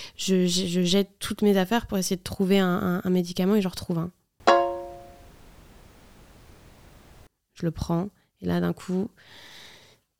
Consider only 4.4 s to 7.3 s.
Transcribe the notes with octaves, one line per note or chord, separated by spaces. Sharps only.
F4 C#5 A#5